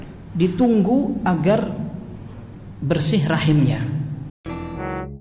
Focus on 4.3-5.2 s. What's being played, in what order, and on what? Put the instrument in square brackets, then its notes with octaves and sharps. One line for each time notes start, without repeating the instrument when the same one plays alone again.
[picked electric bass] E1 F2 [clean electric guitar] E3 D4
[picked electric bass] C#2 [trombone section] D#3 F#3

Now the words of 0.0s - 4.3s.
ditunggu agar bersih rahimnya.